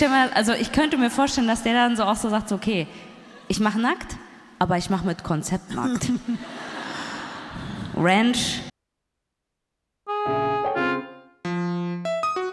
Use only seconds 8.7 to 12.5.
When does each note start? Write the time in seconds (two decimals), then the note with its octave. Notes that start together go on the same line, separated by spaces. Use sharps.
10.09 G#4
10.26 A#1 C#3 E5
10.63 A4 C#5 G5
10.76 C#3 C4 F4
11.45 F3
12.05 E5
12.23 D#6
12.36 F#4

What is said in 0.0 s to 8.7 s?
stell mal, also ich könnte mir vorstellen, dass der dann so auch so sagt, okay, ich mache nackt, aber ich mache mit Konzept nackt. Ranch,